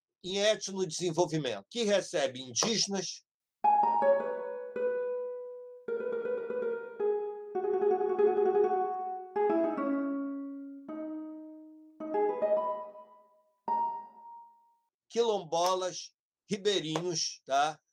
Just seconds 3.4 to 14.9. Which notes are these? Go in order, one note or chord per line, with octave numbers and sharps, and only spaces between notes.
G#5
A#5
C#5
B4
B4
A#4
B4
A#4
B4
A#4
B4
A#4
G#4
F#4
G#4
F#4
G#4
F#4
G#4
F#4
G#4
F#4
G#4
F#4
G#4
F#4
G#4
E4
D#4
C#4
D#4
D#4
G#4
B4
D#5
B5
A#5